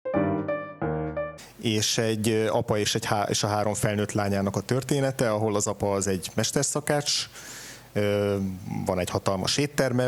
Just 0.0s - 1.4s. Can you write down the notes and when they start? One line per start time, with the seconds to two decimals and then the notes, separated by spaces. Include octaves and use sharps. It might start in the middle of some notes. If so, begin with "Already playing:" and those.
0.05 C5
0.14 G#1 G2 D#3 G3 D5
0.48 D5
0.82 D#2 D#3 A#3
1.17 D5